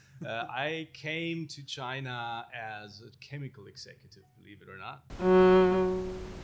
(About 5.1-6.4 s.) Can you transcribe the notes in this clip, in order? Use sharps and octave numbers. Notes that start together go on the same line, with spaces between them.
F#3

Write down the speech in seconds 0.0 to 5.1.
uh, I came to China as a chemical executive, believe it or not.